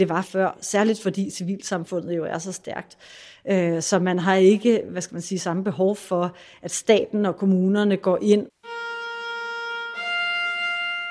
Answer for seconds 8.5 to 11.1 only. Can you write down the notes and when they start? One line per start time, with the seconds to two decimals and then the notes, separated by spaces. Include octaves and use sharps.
8.65 A#4
9.95 F5